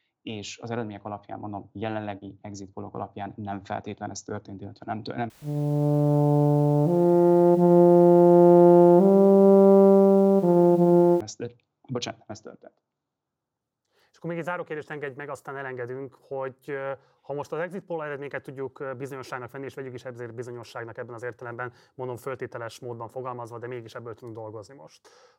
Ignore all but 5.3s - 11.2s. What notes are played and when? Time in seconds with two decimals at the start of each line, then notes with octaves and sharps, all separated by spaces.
5.44 D3
6.87 F3
7.58 F3
9.01 G3
10.43 F3
10.78 F3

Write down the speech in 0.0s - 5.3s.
és az eredmények alapján, mondom, jelenlegi exit alapján nem feltétlen ez történt, illetve nem, nem